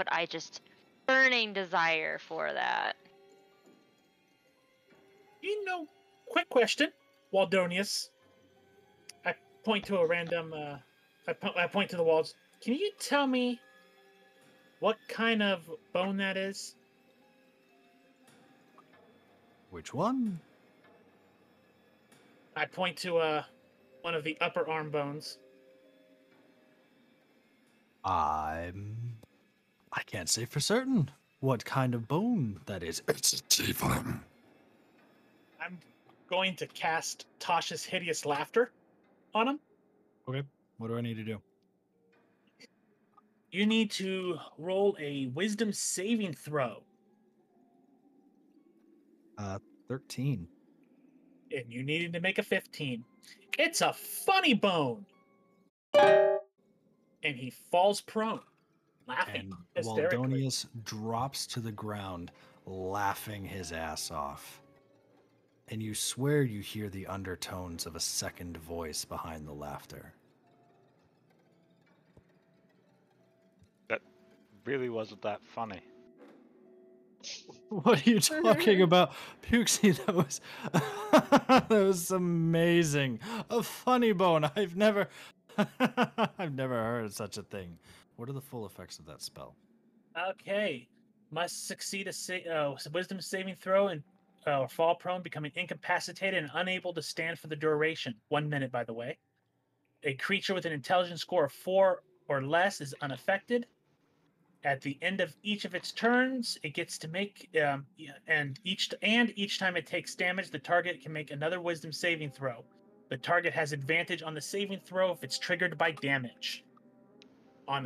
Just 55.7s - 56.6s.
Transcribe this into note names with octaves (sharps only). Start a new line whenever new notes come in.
G4 D5 D#5 G#5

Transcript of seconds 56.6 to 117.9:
and he falls prone, laughing And hysterically. Waldonius drops to the ground, laughing his ass off. And you swear you hear the undertones of a second voice behind the laughter. That really wasn't that funny. What are you talking about, Pukesy? That was that was amazing. A funny bone. I've never I've never heard of such a thing. What are the full effects of that spell? Okay. Must succeed a sa- uh, wisdom saving throw and uh, or fall prone, becoming incapacitated and unable to stand for the duration. One minute, by the way. A creature with an intelligence score of four or less is unaffected. At the end of each of its turns, it gets to make um, and each and each time it takes damage, the target can make another wisdom saving throw. The target has advantage on the saving throw if it's triggered by damage. On